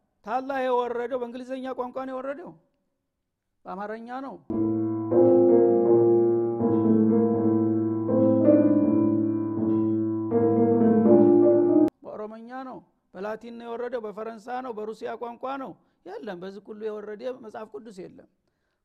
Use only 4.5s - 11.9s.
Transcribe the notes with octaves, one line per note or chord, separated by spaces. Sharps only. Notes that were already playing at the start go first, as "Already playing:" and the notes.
Already playing: A2 A#3
A#2 C4
A#3
A#2
A2 A#3
A3
A#3
A2
A2 C4
D#4
D4
A2
A2
A2 A#3
A#3
A#3
A3
A#2 D4
D4
D#4